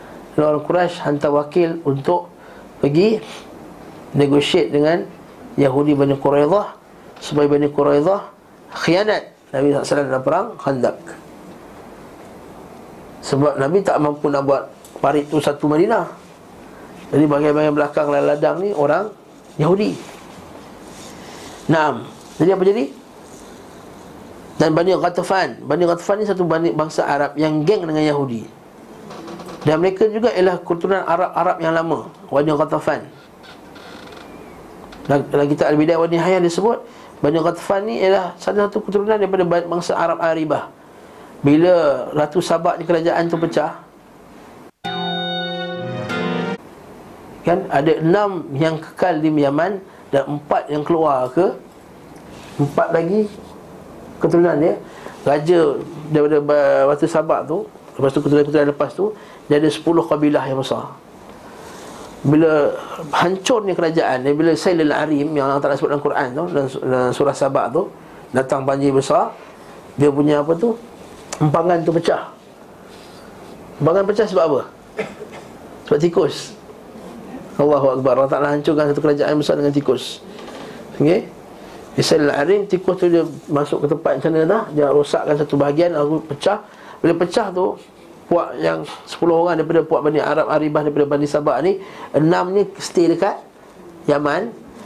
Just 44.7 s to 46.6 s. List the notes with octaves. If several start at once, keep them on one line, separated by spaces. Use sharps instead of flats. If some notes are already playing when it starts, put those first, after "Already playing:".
F3 G4 F#5
F#4
G#2 B2 D#5
F3 G3 B3 F4 A4 A#4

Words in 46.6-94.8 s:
Kan? Ada enam yang kekal di Yaman Dan empat yang keluar ke? Empat lagi keturunan dia. Raja daripada Ratu Sabak tu Lepas tu keturunan-keturunan lepas tu Dia ada sepuluh kabilah yang besar. Bila hancurnya kerajaan bila Sailul Arim yang Allah Taala sebut dalam Quran tu dalam surah Sabah tu datang banjir besar dia punya apa tu? Empangan tu pecah. Empangan pecah sebab apa? Sebab tikus Allahu Akbar. Allah Ta'ala hancurkan satu kerajaan besar dengan tikus. Okey? Sailul Arim tikus tu dia masuk ke tempat macam mana dah dia rosakkan satu bahagian lalu pecah. Bila pecah tu puak yang 10 orang daripada puak Bani Arab Aribah daripada Bani Sabah ni enam ni stay dekat Yaman.